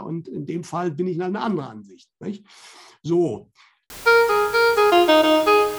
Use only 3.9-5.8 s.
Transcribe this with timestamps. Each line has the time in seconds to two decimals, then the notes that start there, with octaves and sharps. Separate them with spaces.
4.06 A#4
4.29 G#4
4.53 A#4
4.77 G#4
4.92 F4
5.08 D#4
5.23 D#4
5.46 G#4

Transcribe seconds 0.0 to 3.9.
Und in dem Fall bin ich eine andere Ansicht. Nicht? So.